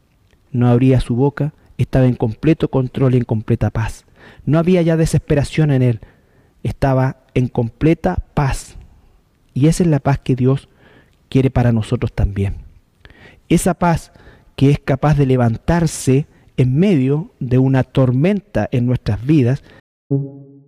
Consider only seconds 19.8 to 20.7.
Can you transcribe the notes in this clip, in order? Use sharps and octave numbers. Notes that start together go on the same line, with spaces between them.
C#3